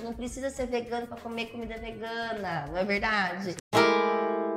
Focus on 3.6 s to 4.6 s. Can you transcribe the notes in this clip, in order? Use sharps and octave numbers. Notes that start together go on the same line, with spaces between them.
G#3 A3 E4 G4 A#4